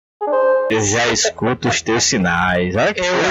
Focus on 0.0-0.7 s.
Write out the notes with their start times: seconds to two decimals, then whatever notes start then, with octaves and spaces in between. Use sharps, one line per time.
0.21 G#4
0.27 D4
0.32 C5